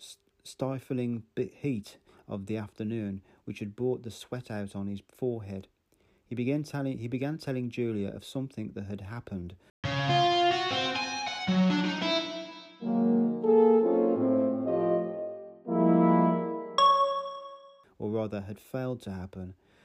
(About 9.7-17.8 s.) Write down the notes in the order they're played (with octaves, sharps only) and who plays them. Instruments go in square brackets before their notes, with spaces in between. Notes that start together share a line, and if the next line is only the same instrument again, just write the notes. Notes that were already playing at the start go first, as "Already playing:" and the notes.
[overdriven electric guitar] C#3
F4
F#4
C4
G#5
F#5
F#3
D4
D#4
E4
[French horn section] D#3 F#3 G#3 A#3
A#3 G#4 A4
F#3 A#3 C4 C#4 D#4 F4
A2 C4
A2 F3 A3 F4 G4 D#5
[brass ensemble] F3 G3 G#3 A#3 E4
[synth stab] C#5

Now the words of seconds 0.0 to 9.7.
stifling heat of the afternoon, which had brought the sweat out on his forehead. He began telling he began telling Julia of something that had happened,